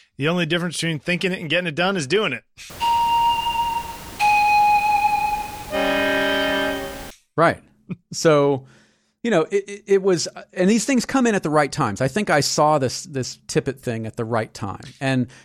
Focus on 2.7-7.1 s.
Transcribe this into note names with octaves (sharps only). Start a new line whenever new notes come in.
A#5
G#5
G3 C#4 D#5